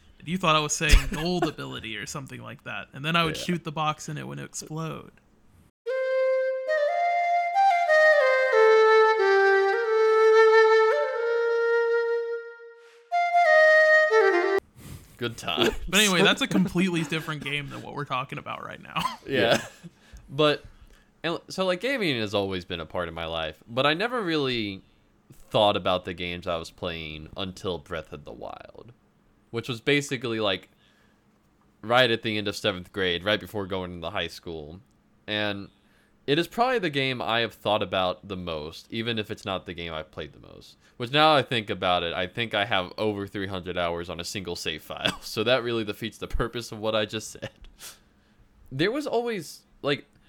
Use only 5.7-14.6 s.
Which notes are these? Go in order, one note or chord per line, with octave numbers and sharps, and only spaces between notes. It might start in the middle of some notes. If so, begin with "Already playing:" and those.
A#4
C5
D#5
D5
F5
G5
F5
D#5
D5
C5
A4
G4
A#4
A4
D5
C5
A#4
F5
F5
D#5
A4
G4
F4
G4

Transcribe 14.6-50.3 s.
Good time. But anyway, that's a completely different game than what we're talking about right now. yeah. But and so like gaming has always been a part of my life, but I never really thought about the games I was playing until Breath of the Wild, which was basically like right at the end of 7th grade, right before going into high school. And it is probably the game I have thought about the most, even if it's not the game I've played the most. Which now I think about it, I think I have over 300 hours on a single save file. So that really defeats the purpose of what I just said. There was always like